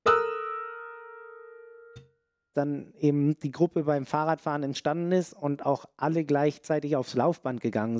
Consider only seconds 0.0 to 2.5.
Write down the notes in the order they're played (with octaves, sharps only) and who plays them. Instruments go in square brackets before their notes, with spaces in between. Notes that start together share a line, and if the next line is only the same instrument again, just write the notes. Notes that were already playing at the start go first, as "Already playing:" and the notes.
[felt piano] A4 A#4 D#6 E6 F#6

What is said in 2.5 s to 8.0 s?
dann eben die Gruppe beim Fahrradfahren entstanden ist und auch alle gleichzeitig aufs Laufband gegangen